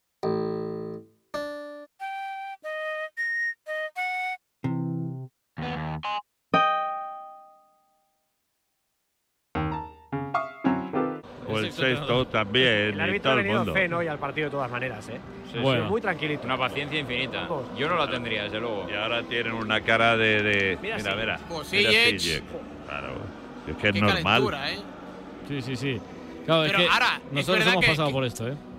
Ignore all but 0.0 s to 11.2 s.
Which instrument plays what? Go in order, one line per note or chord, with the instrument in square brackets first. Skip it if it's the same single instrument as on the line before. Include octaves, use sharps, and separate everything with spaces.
[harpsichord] A1
D4
[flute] G5
D#5
A#6
D#5
F#5
[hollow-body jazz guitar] C3 [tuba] E3
[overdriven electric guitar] D#2 B3
D#2
G#5 C6
[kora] D#5 G5
[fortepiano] D#2
A5 A#5
C#3
E5 F5 C#6 D#6
F#3 C4 C#4 E4
D#3 C4 F4 G4 A4 B4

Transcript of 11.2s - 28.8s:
O el, sexto también. El árbitro ha venido fe hoy al partido de todas maneras, ¿eh? bueno. muy tranquilito. Una paciencia infinita. Yo no la tendría, desde luego. Y ahora tienen una cara de. de mira, mira, mira. Pues Claro. Es que es normal. ¿eh? Sí, sí, sí. Claro, pero es que ahora, nosotros hemos pasado por esto, ¿eh?